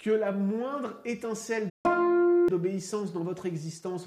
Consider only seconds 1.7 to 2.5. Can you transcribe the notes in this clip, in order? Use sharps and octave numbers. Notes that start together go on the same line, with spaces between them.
F4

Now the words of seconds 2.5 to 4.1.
d'obéissance dans votre existence